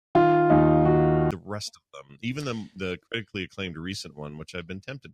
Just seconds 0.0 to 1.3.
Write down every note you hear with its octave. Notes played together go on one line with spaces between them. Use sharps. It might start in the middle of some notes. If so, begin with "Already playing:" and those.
D#3 F4
D#2 D#4
D#3 F#4